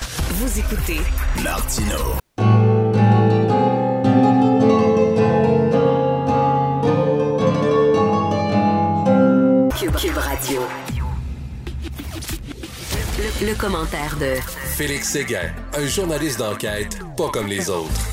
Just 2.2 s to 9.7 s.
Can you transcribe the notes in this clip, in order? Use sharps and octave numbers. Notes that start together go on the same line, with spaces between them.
A2 E3 G3 F#4
A2 E3 G3 G4
F#4
G4
B2 G3 C4 G#4
B2 G3 C4 G4
G#4
A4
F#2 C#3 E3 A3 D5
C#5
C5
C5
F#2 C#3 E3 A3 B4
A#4
F2 C#3 F3 A#3 C#4
F2 C#3 F3 A#3 C#4
D2 D3 F3 A#4
C5
D2 D3 F3 C#5
D5
C#5
D5
C#5
G2 E3 G#3 C#5
C#5
D5
G2 E3 G#3
B2 G3 C4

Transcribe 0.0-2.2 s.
Vous écoutez Martineau.